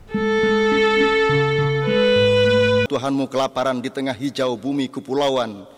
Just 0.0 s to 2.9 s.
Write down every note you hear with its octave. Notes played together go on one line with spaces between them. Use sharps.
G#3 A4
G#3
C#4
C#4
C#3
C#3
G#3 B4
G#2
A3